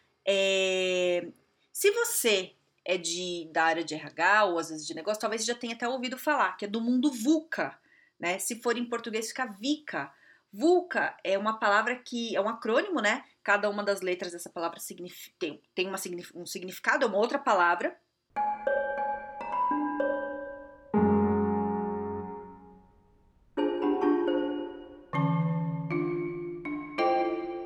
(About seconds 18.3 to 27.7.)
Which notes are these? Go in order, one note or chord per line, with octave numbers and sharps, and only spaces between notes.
G#5
C#5
G#5
A#5
B5
D4
C#5
F#2 G#3
D4 F4 G#4 C5 G#5 A5
D4 G4 F#5 G5 B5
D4 F4 G#4 A5 C#6
C5
D3 E3 C#4 A5
D4 F4
D4
E4 F4 A4 C5 D#5 G5